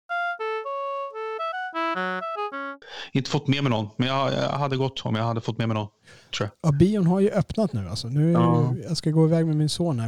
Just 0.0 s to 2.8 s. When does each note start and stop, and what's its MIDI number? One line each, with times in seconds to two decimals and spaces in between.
0.10 0.32 77
0.40 0.60 69
0.65 1.08 73
1.13 1.37 69
1.39 1.48 76
1.53 1.68 78
1.75 1.93 64
1.95 2.18 54
2.22 2.34 76
2.37 2.47 68
2.52 2.72 61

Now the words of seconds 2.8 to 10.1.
inte fått med mig någon. Men jag, jag hade gått om jag hade fått med mig någon. Tror jag. Ja, bion har ju öppnat nu alltså. Nu Ja. Jag ska gå iväg med min son här.